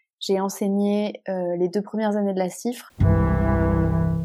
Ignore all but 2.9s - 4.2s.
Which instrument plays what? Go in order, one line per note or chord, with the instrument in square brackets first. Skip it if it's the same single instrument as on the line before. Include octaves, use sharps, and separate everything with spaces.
[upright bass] E1 G2 [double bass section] C2 E3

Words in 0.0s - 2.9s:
J'ai enseigné euh, les deux premières années de la CIFRE.